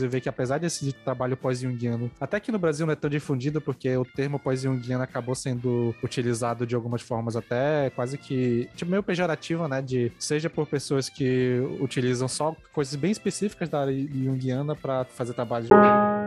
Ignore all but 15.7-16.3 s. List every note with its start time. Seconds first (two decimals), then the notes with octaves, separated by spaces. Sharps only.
15.71 G#3